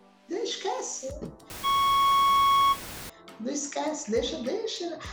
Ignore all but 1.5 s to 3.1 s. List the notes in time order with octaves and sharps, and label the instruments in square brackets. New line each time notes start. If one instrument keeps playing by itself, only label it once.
[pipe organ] C#6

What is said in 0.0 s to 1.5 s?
Deixa, esquece.